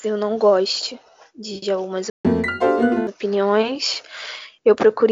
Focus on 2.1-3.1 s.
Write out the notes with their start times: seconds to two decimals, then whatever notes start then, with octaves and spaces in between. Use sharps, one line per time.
2.25 F2 A3 A#3
2.44 F6 B6
2.60 D4 G4 A4 C5 F5
2.78 A#3 B3 F5 F#6
2.92 A3 F4